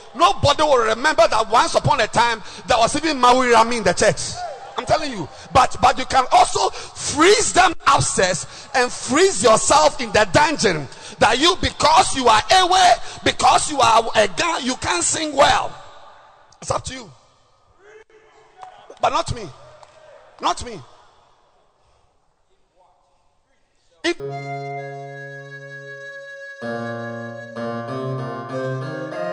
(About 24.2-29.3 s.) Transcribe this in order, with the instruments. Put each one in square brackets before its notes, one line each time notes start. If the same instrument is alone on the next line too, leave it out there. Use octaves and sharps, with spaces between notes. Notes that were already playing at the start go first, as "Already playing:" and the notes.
Already playing: [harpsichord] C#3
[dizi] F5
C#5
[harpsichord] A#2
A#2
C3
A#2
[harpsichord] C3 [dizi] C5
[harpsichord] D#3 [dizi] C#5
[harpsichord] F3 [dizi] D#5 F5